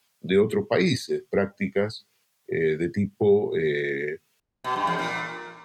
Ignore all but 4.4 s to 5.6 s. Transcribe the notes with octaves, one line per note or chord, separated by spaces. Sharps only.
B2
G2
E2
A#2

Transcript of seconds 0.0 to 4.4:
de otros países, prácticas eh, de tipo eh,